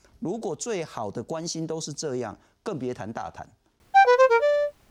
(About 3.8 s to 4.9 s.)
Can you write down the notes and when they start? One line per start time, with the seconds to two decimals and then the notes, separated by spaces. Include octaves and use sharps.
3.94 G5
4.06 B4
4.17 C5
4.29 A#4
4.41 D5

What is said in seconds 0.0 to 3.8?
如果最好的关心都是这样，更别谈大潭。